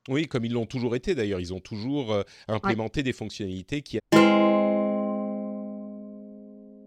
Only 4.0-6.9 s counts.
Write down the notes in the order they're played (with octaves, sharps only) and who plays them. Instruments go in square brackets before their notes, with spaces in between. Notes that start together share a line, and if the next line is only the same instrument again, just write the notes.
[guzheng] G#3 C4 [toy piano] E4 B4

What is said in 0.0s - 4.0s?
Oui, comme ils l'ont toujours été d'ailleurs, ils ont toujours euh, implémenté des fonctionnalités qui